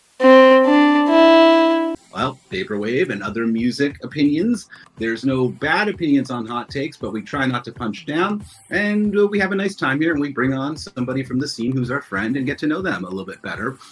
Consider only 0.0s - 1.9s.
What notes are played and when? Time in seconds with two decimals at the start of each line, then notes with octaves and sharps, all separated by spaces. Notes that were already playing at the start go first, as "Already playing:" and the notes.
0.22 C4
0.66 D4
1.09 E4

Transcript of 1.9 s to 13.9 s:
well, Vaporwave and other music opinions. There's no bad opinions on Hot Takes, but we try not to punch down. And uh, we have a nice time here, and we bring on somebody from the scene who's our friend and get to know them a little bit better.